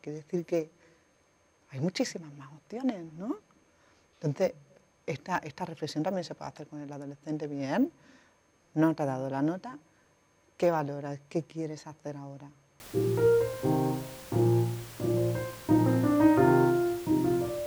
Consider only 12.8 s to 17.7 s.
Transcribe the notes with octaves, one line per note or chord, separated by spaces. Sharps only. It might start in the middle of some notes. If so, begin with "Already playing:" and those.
A#2 F3 G4
A#4
C5
C3 D#3
A#2 F3
A#2 F3 D5
C5
C5
A#2 F3 D#4
C4
D4
D#4
C3 F4
D#3
C3 F3 D#4
F4
D5